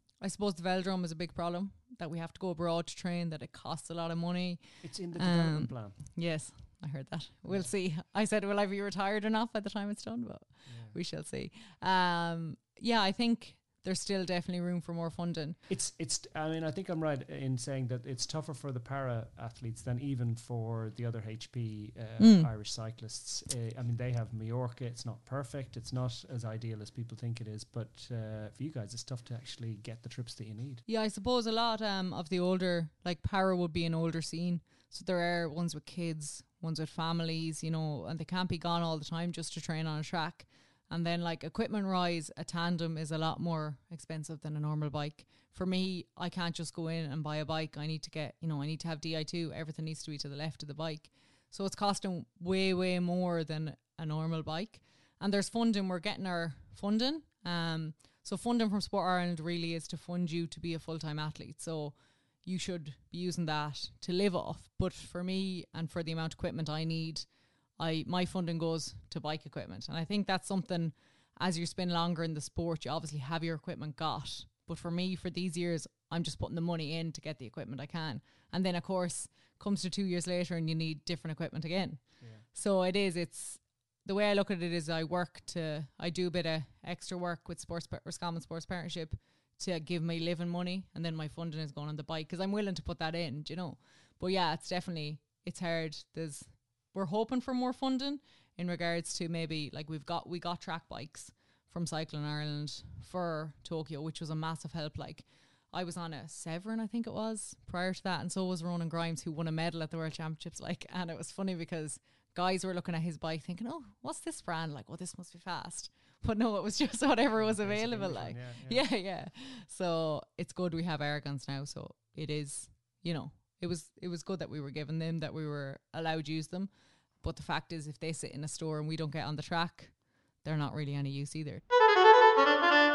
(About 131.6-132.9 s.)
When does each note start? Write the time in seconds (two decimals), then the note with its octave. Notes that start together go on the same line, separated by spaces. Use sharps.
131.72 B4
131.80 A4
131.88 G#4
131.96 F#4
132.04 A4
132.13 B4
132.21 A4
132.37 C#4
132.46 D4
132.62 F4
132.71 D4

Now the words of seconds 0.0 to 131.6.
I suppose the velodrome is a big problem that we have to go abroad to train, that it costs a lot of money. It's in the development um, plan. Yes, I heard that. We'll yeah. see. I said, will I be retired enough by the time it's done? But yeah. we shall see. Um, yeah, I think there's still definitely room for more funding. It's it's. I mean, I think I'm right in saying that it's tougher for the para athletes than even for the other HP uh, mm. Irish cyclists. Uh, I mean, they have Majorca. It's not perfect. It's not as ideal as people think it is. But uh, for you guys, it's tough to actually get the trips that you need. Yeah, I suppose a lot um, of the older, like para, would be an older scene. So there are ones with kids, ones with families, you know, and they can't be gone all the time just to train on a track. And then like equipment rise, a tandem is a lot more expensive than a normal bike. For me, I can't just go in and buy a bike. I need to get, you know, I need to have Di2. Everything needs to be to the left of the bike. So it's costing way, way more than a normal bike. And there's funding. We're getting our funding. Um, so funding from Sport Ireland really is to fund you to be a full time athlete. So you should be using that to live off. But for me and for the amount of equipment I need, I my funding goes to bike equipment, and I think that's something as you spend longer in the sport, you obviously have your equipment got. But for me, for these years, I'm just putting the money in to get the equipment I can, and then of course comes to two years later, and you need different equipment again. Yeah. So it is. It's the way I look at it is I work to I do a bit of extra work with sports Roscommon Sports Partnership to give me living money, and then my funding is going on the bike because I'm willing to put that in, do you know. But yeah, it's definitely it's hard. There's we're hoping for more funding in regards to maybe like we've got we got track bikes from Cycling Ireland for Tokyo, which was a massive help. Like I was on a Severn, I think it was, prior to that, and so was Ronan Grimes, who won a medal at the World Championships. Like, and it was funny because guys were looking at his bike, thinking, "Oh, what's this brand? Like, well, this must be fast." But no, it was just whatever was available. Like, yeah yeah. yeah, yeah. So it's good we have Airguns now. So it is, you know, it was it was good that we were given them, that we were allowed to use them. But the fact is, if they sit in a store and we don't get on the track, they're not really any use either.